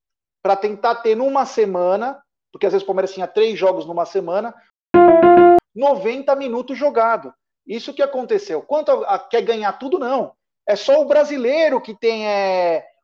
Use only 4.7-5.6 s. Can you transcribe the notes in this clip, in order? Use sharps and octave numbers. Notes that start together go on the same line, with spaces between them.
F4
E4
F4
F4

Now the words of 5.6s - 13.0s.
90 minutos jogado. Isso que aconteceu. Quanto a, a quer ganhar tudo, não. É só o brasileiro que tem é,